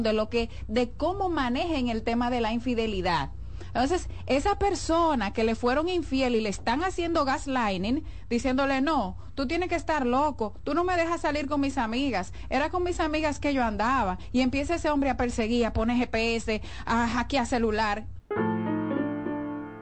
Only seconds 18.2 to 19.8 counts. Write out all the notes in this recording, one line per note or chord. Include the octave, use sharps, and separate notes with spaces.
G#4
A2 F3 A3 A4
D#4
C#4
D4
D4